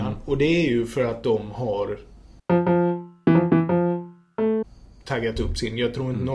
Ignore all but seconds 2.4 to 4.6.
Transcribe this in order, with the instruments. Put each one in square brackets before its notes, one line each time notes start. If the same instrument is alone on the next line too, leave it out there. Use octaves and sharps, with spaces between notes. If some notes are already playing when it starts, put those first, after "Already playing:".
[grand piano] F3
F3
E3
F3
E3
F3
A3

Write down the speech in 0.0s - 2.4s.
Mm. Och det är ju för att de har